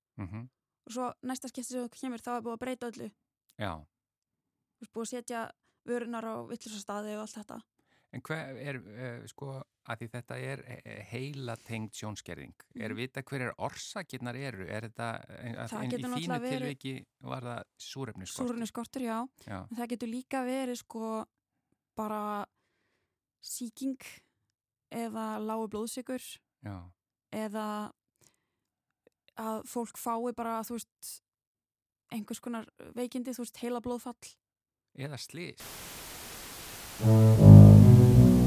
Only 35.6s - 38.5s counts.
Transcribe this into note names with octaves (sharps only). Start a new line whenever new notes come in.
A2
G#1
B2
B1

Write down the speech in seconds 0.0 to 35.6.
Mm og svo næsta skipti sem þú kemur þá er búið að breyta öllu Já, þú veist búið að setja vörunar á villisastadi og allt þetta en hver er, uh, sko, að því þetta er eh, heila tengd sjónskerðing. Er Mhm. vita hver er orsakirnar eru? Er þetta, en, í þínu tilviki var það súrefniskortur? Súrunni já, Já, en það getur líka verið sko bara síking eða lágu blóðsikur já, eða að fólk fái bara þú veist einhvers konar veikindi, þú veist heila blóðfall eða slís.